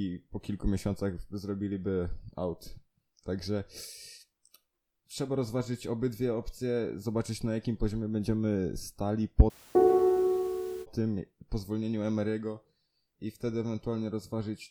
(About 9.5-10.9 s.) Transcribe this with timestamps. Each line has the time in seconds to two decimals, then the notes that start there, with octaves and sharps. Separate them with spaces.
9.75 F#4 A4